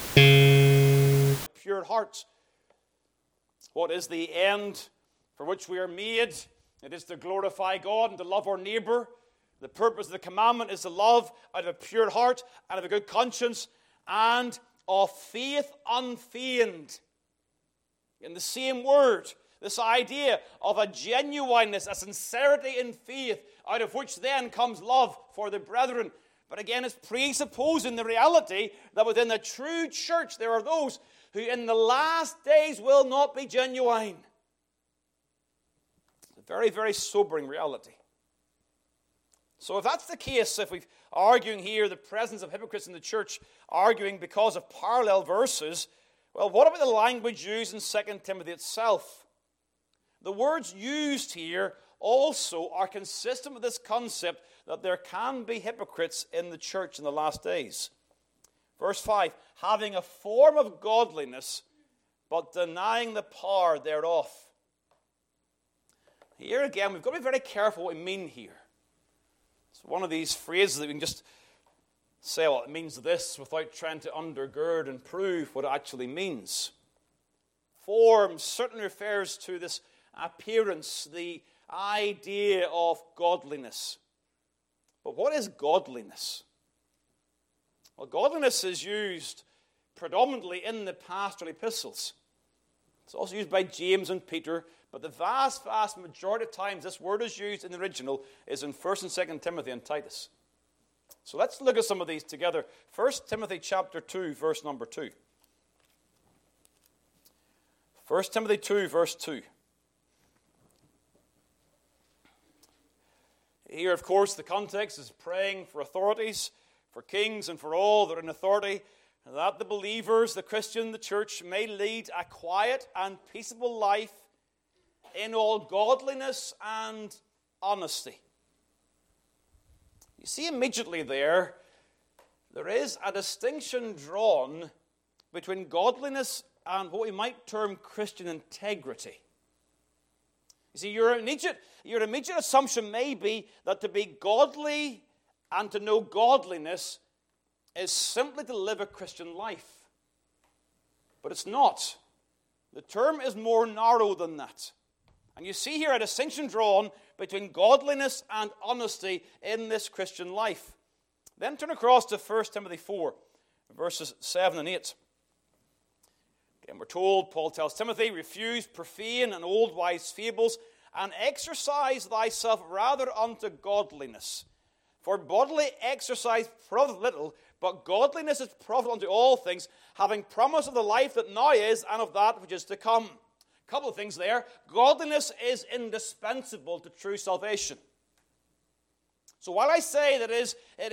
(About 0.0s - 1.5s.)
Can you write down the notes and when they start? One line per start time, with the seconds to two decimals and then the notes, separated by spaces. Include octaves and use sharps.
0.17 C#3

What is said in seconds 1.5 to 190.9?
pure heart. What is the end for which we are made? It is to glorify God and to love our neighbor. The purpose of the commandment is to love out of a pure heart, out of a good conscience, and of faith unfeigned. In the same word, this idea of a genuineness, a sincerity in faith, out of which then comes love for the brethren. But again, it's presupposing the reality that within the true church there are those who in the last days will not be genuine. It's a very, very sobering reality. So, if that's the case, if we're arguing here the presence of hypocrites in the church, arguing because of parallel verses, well, what about the language used in 2 Timothy itself? The words used here also are consistent with this concept that there can be hypocrites in the church in the last days. Verse 5 having a form of godliness, but denying the power thereof. Here again, we've got to be very careful what we mean here. It's one of these phrases that we can just say, well, it means this without trying to undergird and prove what it actually means. Form certainly refers to this appearance, the idea of godliness. But what is godliness? Well, godliness is used predominantly in the pastoral epistles. It's also used by James and Peter but the vast, vast majority of times this word is used in the original is in 1st and 2nd Timothy and Titus. So let's look at some of these together. 1 Timothy chapter 2, verse number 2. 1 Timothy 2, verse 2. Here, of course, the context is praying for authorities, for kings, and for all that are in authority, that the believers, the Christian, the church, may lead a quiet and peaceable life in all godliness and honesty. You see immediately there, there is a distinction drawn between godliness and what we might term Christian integrity. You see, your immediate, your immediate assumption may be that to be godly and to know godliness is simply to live a Christian life. but it's not. The term is more narrow than that. And you see here a distinction drawn between godliness and honesty in this Christian life. Then turn across to 1 Timothy 4, verses 7 and 8. Again, we're told, Paul tells Timothy, refuse profane and old wise fables, and exercise thyself rather unto godliness. For bodily exercise profiteth little, but godliness is profitable unto all things, having promise of the life that now is and of that which is to come. A couple of things there. Godliness is indispensable to true salvation. So while I say that it is, it